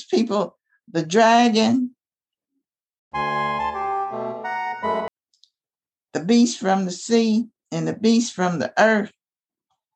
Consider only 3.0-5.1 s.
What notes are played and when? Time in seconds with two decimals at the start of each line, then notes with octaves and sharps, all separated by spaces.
3.14 D2 G#5 C6
3.59 A5 C6
3.74 G4
4.11 B2 A3
4.44 F#5 A#5
4.83 F#2 G#3 A3 B5